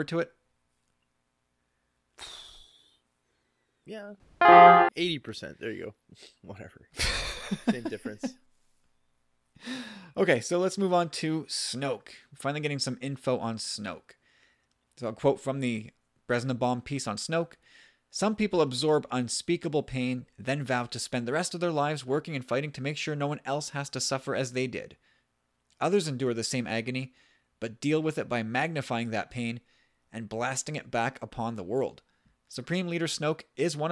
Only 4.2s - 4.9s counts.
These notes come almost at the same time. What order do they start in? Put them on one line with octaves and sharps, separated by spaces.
F4 G#4 F3 G4